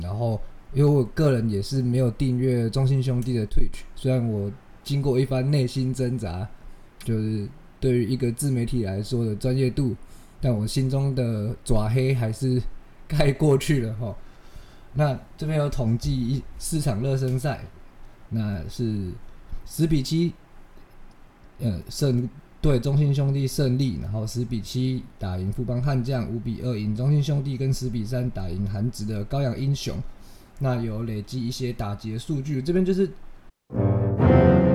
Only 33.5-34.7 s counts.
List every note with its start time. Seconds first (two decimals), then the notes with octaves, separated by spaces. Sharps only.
33.72 A#1 G2
34.19 F#1 E2 C3 F3 F#3 C4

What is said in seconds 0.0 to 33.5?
然后，因为我个人也是没有订阅中信兄弟的 Twitch，虽然我 经过一番内心挣扎，就是对于一个自媒体来说的专业度，但我心中的爪黑还是盖过去了哈。那这边有统计一四场热身赛，那是十比七。呃，胜对中信兄弟胜利，然后十比七打赢富邦悍将，五比二赢中信兄弟，跟十比三打赢韩职的高阳英雄。那有累积一些打劫数据，这边就是